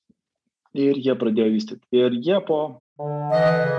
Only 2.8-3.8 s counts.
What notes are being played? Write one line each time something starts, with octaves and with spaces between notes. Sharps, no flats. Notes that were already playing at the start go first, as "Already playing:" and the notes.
D3
E3 D#5
C#3